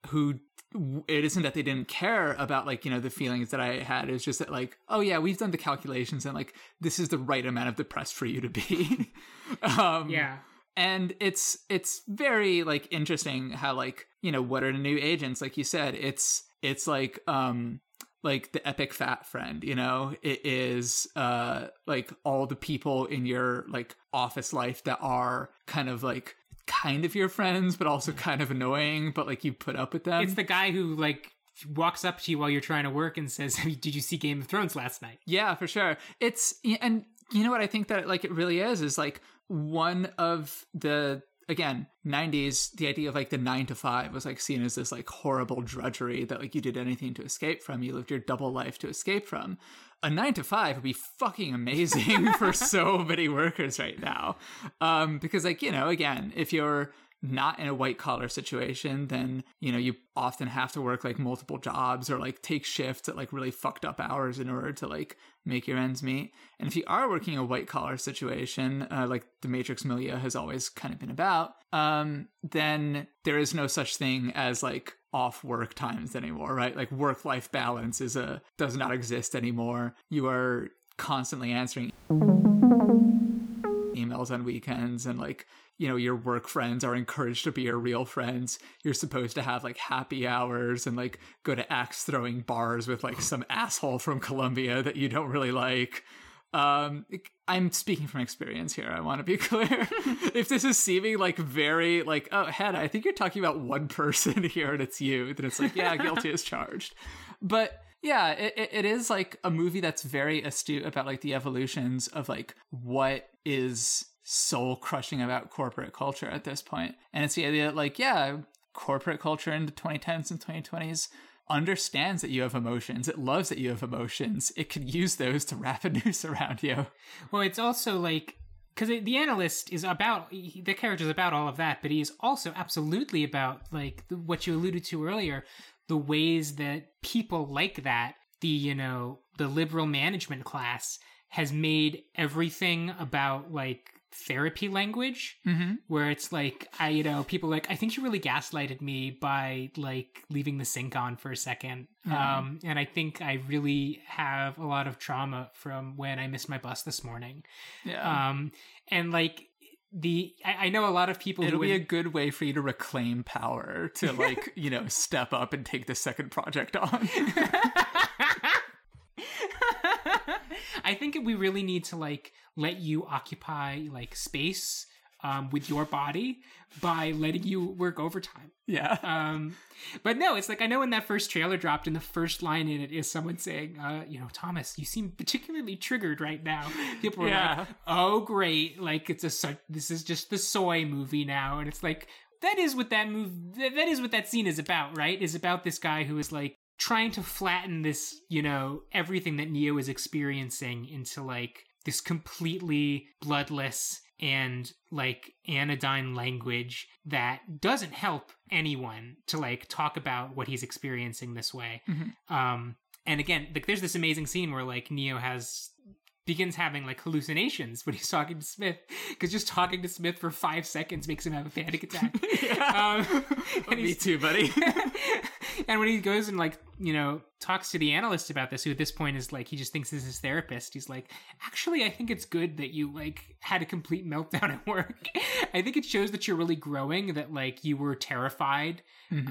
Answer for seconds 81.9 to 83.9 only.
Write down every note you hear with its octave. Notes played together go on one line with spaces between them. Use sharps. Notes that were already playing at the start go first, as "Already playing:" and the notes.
D#3
G#3
F#3
G#3
B3
A#3
G#3
A#3
G#4